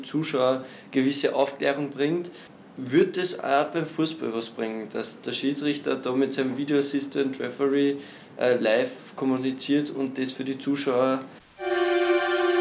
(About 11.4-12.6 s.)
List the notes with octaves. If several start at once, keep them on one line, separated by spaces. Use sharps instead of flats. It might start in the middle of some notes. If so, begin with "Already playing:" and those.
F4 F#4 D5 G5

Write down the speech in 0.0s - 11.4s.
Zuschauer gewisse Aufklärung bringt. Wird es auch beim Fußball was bringen, dass der Schiedsrichter da mit seinem Video Assistant Referee äh, live kommuniziert und das für die Zuschauer